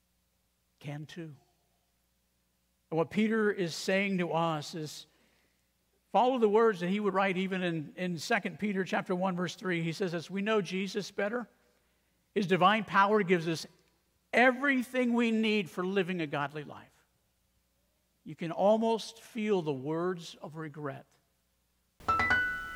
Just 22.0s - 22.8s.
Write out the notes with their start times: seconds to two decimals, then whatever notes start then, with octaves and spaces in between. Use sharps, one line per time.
22.08 E6
22.19 B6
22.30 F#6